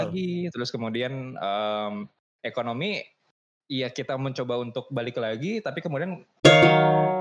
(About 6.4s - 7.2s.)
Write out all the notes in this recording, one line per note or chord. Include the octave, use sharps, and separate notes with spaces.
D#3 C#5 F5
F#3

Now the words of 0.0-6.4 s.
lagi terus kemudian em, ekonomi ya kita mencoba untuk balik lagi tapi kemudian